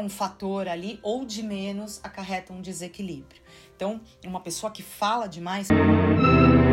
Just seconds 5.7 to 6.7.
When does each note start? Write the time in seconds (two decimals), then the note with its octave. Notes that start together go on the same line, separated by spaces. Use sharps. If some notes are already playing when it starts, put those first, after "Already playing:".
Already playing: F#2 D#3 A3
6.20 E2 C3 E3 C4 E6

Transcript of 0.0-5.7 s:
um fator ali ou de menos acarreta um desequilíbrio. Então, uma pessoa que fala demais